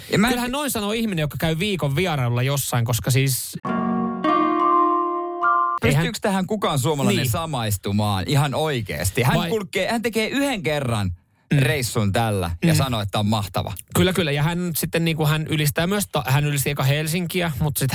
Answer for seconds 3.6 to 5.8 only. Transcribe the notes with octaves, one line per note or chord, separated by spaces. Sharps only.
C#2 F#2 A#3 C#6
D#4 F4 C#6 D6
C6 D6
C6 D6 F6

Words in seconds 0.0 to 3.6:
Ja mä en- Kyllähän noin sanoo ihminen, joka käy viikon vierailulla jossain, koska siis...